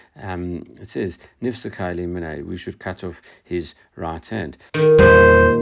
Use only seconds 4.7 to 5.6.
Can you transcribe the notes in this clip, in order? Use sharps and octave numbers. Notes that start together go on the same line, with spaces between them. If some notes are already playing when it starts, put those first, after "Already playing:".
D#3
E2 A#2 G3 C5 D#5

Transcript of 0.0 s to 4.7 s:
Um, it says, Nifsakaili Mene, we should cut off his right hand.